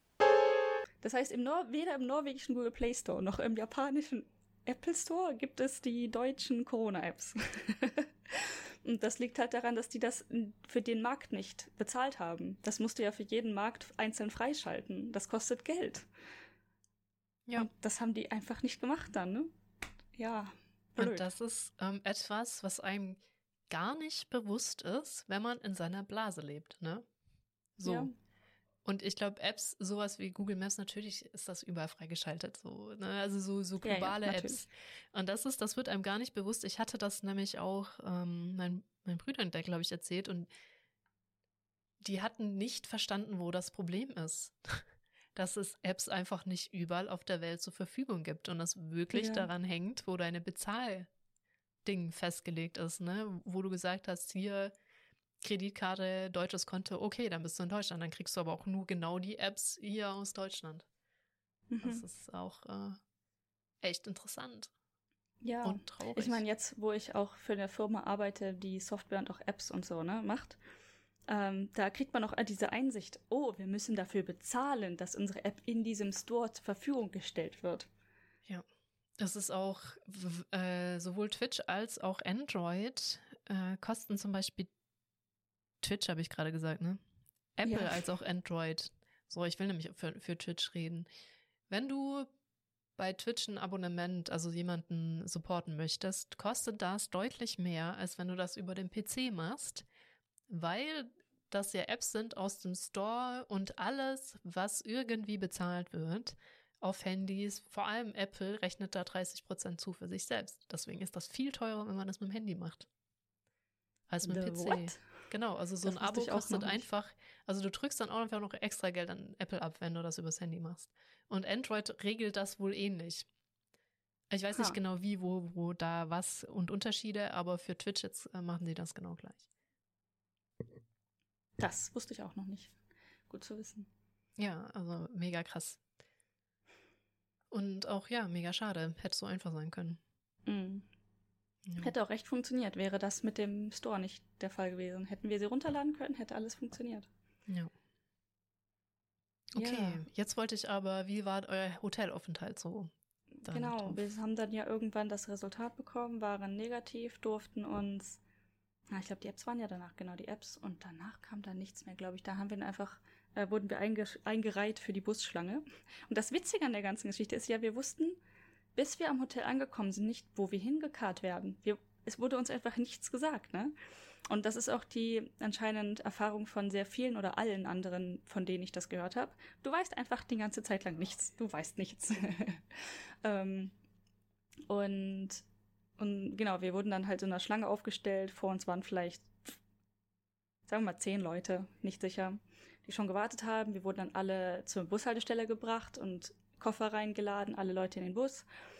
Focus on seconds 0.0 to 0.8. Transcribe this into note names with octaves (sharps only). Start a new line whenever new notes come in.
G#4 A4 C5 C#5 G#5 A5